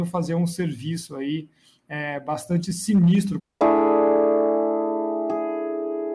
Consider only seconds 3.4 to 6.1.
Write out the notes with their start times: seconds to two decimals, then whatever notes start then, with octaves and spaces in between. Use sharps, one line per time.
3.61 A3 D4 E4 G#4
5.30 G#4